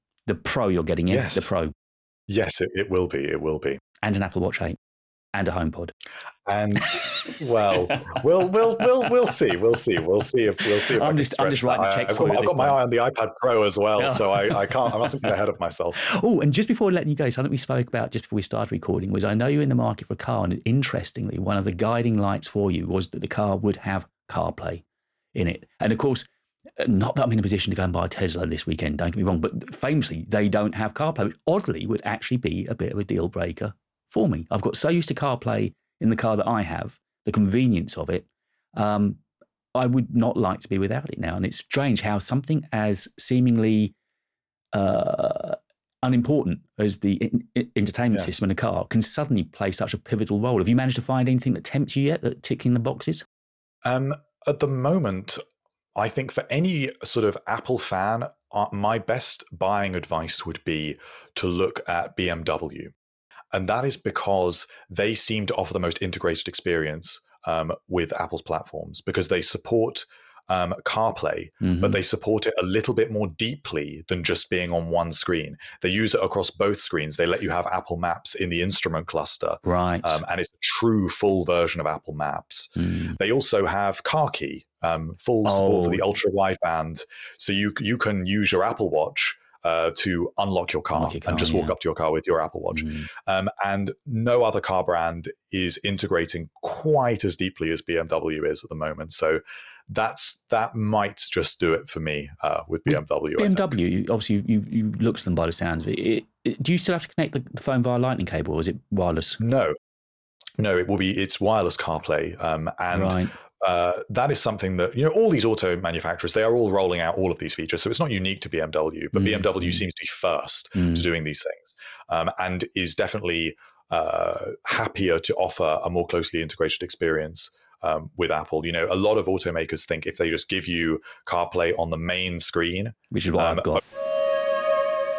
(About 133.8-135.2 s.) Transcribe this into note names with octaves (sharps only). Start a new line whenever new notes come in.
C#5 D#5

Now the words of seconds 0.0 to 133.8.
The Pro you're getting, yeah? Yes. The Pro. Yes, it, it will be. It will be. And an Apple Watch 8 and a HomePod. And well, we'll we'll we'll we'll see. We'll see. We'll see if we'll see. If I'm just I'm just writing checks I, for I've. I've got my eye on the iPad Pro as well, yeah. so I, I can't. I mustn't get ahead of myself. Oh, and just before letting you go, something we spoke about just before we started recording was I know you're in the market for a car, and interestingly, one of the guiding lights for you was that the car would have CarPlay in it, and of course. Not that I'm in a position to go and buy a Tesla this weekend, don't get me wrong, but famously, they don't have CarPlay, which oddly would actually be a bit of a deal breaker for me. I've got so used to CarPlay in the car that I have, the convenience of it, um, I would not like to be without it now. And it's strange how something as seemingly uh, unimportant as the in- in- entertainment yeah. system in a car can suddenly play such a pivotal role. Have you managed to find anything that tempts you yet, that ticking the boxes? Um, at the moment, I think for any sort of Apple fan, uh, my best buying advice would be to look at BMW. And that is because they seem to offer the most integrated experience um, with Apple's platforms because they support um, CarPlay, mm-hmm. but they support it a little bit more deeply than just being on one screen. They use it across both screens. They let you have Apple Maps in the instrument cluster, right? Um, and it's a true full version of Apple Maps. Mm. They also have Car Key, um, full support oh. for the oh. ultra wideband, so you you can use your Apple Watch uh, to unlock your car, your car and just walk up to your car with your Apple Watch. Mm. Um, and no other car brand is integrating quite as deeply as BMW is at the moment. So that's that might just do it for me uh, with BMW. With BMW, obviously, you, you, looked at them by the sounds it. It. Do you still have to connect the, the phone via Lightning cable, or is it wireless? No, no, it will be it's wireless CarPlay, um, and right uh, that is something that you know all these auto manufacturers they are all rolling out all of these features so it's not unique to bmw but mm. bmw seems to be first mm. to doing these things um, and is definitely uh, happier to offer a more closely integrated experience um, with Apple. You know, a lot of automakers think if they just give you CarPlay on the main screen, which is what um, I've got.